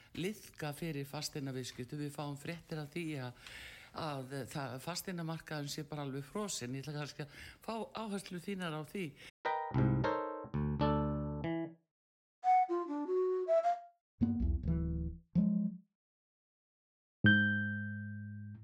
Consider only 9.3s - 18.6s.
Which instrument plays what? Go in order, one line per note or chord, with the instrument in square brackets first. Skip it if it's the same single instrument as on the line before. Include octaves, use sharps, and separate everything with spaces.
[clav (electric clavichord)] A#4 B4 D#5 G5 A#5
C2 G#2
D#4 A4 A#4 C5 C#5
D2
D2 D4 A4
E3
[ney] F#5
F4
D4
F#4
E5
F5
[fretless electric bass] G2 A#3 B3
B1 E2
D1 E3
F3 F#3 G#3
[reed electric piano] G#2 G6